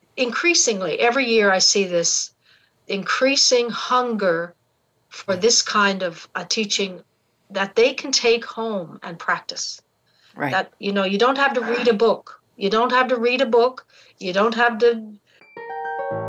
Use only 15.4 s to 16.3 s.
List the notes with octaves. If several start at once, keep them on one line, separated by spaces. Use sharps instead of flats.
D7
A#4
G5
G6
C#5
A1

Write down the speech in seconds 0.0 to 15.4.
increasingly every year I see this increasing hunger for this kind of uh, teaching that they can take home and practice Right. that you know you don't have to read a book you don't have to read a book you don't have to